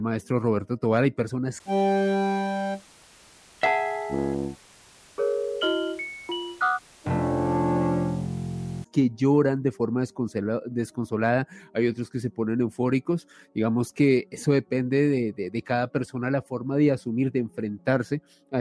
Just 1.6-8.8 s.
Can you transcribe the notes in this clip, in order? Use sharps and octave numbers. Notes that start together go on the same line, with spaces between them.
G3 G5
G#4 E5 F#5 A5
C#2
G#4 A#4 C#5
E4 F#4 D#5 F6 F#7 G7
C#7
F4 F#7
F#5 D6 D#6 F6 F#6
F1 F3 A3 C#4 D4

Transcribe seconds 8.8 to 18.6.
que lloran de forma desconsolada, hay otros que se ponen eufóricos. Digamos que eso depende de, cada persona, la forma de asumir, de enfrentarse a